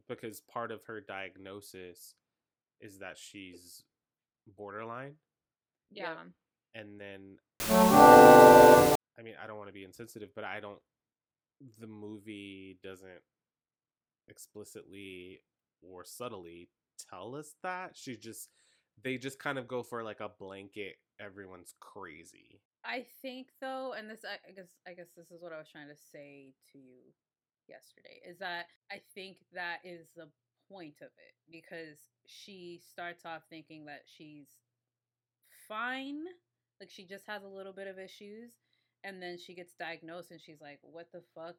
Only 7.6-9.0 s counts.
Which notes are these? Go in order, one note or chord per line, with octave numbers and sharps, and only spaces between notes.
F#3 A3
F2 B2 D3 D4 G4